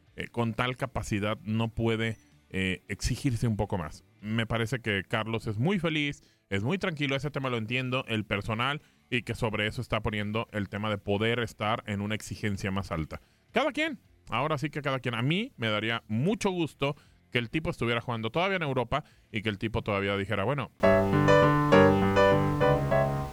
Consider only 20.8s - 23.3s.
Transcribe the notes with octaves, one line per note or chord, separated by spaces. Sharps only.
G2 C#5 E5
D3
B4 D5
D3
G2 A#4 C#5
G2
B4 D5
D3
C#2 B4 D5
C#2 C#5 E5